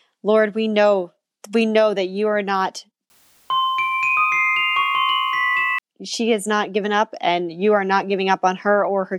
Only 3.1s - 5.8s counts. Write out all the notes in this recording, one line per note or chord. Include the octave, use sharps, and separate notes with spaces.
C6
D7
D#7
D#6
C7
F7
C#6
C6
F#7
B6
E7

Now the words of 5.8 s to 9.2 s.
she has not given up and you are not giving up on her or her